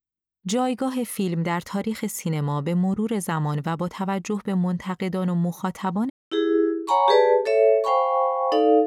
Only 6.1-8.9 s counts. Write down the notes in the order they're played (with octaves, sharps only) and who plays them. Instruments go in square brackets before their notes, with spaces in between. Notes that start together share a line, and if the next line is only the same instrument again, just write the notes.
[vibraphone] E4 G4 G#4
C#5 F#5 G#5 A#5 B5 C#6
G4 G#4 B4 D5 A5
A4 C#5 E5
C5 F5 G5 G#5 B5 C#6
D#4 A4 D5 F5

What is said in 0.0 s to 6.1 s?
جایگاه فیلم در تاریخ سینما به مرور زمان و با توجه به منتقدان و مخاطبان